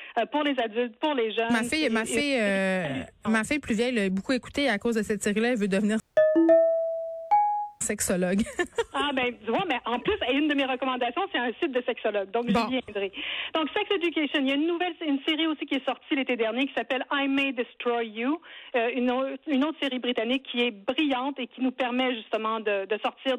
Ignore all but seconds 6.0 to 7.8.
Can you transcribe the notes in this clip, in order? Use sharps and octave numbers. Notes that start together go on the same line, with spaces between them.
D#5
E4
E5
G#5